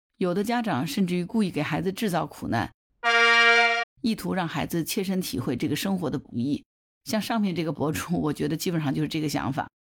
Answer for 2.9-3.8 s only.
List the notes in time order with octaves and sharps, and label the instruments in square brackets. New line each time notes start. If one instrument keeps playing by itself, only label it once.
[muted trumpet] A#3 [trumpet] A#4 [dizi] F5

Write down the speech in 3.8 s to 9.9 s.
意图让孩子切身体会这个生活的不易。像上面这个博主，我觉得基本上就是这个想法。